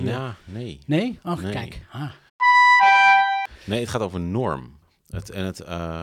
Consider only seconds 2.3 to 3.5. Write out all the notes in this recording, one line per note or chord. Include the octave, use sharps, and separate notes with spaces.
B5
G5